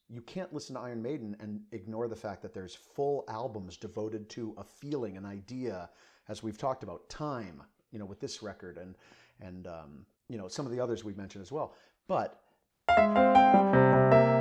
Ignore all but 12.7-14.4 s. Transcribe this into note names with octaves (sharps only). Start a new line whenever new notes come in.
F5
G#3 E5
C4 F5
C4 G5
G3
C3
C3
A#3 E5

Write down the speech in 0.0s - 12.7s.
You can't listen to Iron Maiden and ignore the fact that there's full albums devoted to a feeling, an idea, as we've talked about, time, you know, with this record and and um, you know some of the others we've mentioned as well. But